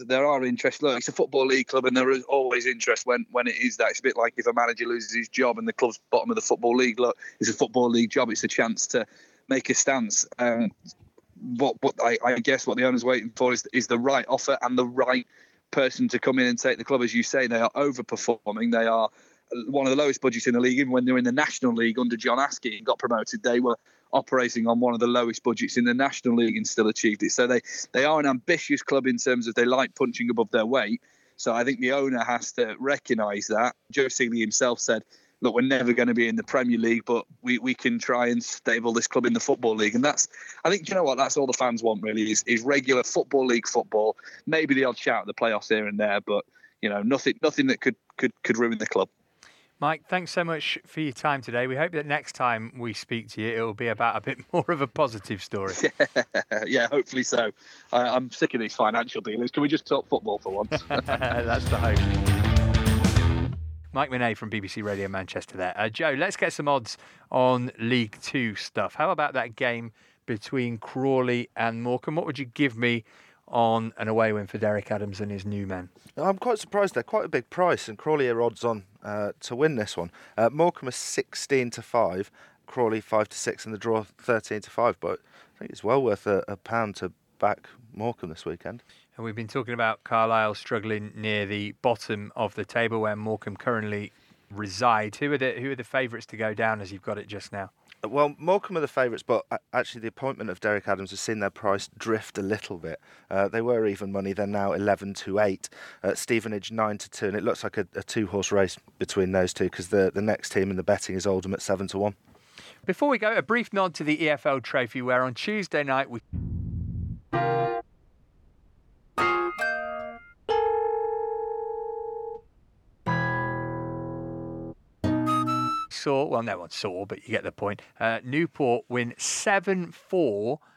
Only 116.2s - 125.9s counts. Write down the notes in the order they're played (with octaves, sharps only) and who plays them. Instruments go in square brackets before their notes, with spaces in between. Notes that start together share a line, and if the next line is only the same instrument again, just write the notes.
[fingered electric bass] E1 A1 F2
[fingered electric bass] C3 D#3 [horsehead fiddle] F4 [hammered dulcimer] G4 A#4
[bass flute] F4 [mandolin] F#4 G#4 C5 [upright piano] D#6 F6 C7
[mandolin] A#3 G6 [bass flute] D#5
[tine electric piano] A4 A#4 G#5 A5
[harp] E1 B5 G#6
[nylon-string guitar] B2 D#4
[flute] D#6
E6